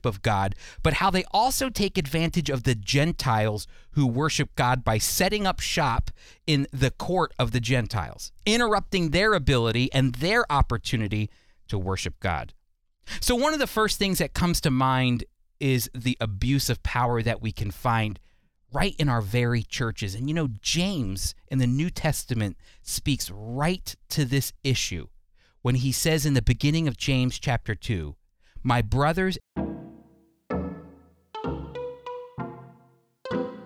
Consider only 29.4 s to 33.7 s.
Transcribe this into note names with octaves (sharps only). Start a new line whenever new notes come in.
D2 C3 E3 G3 A#3
E2 C#3 F#3 B3 D4 A4
A4
C#2 C#3 E3 G#3 C4 A#4
B4
B4
C3 F3 A#3
C5
A#2 F3 G#3 C4 B4